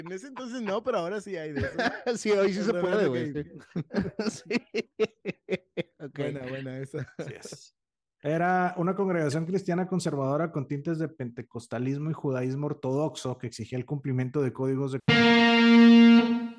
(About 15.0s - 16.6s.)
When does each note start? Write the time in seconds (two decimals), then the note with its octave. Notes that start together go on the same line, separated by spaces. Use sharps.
15.09 A#3